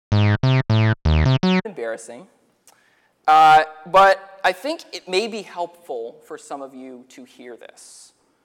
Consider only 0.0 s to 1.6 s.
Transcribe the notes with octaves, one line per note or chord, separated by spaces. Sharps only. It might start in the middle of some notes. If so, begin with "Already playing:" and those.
G#2
C3
A2
D#2
C3
F#3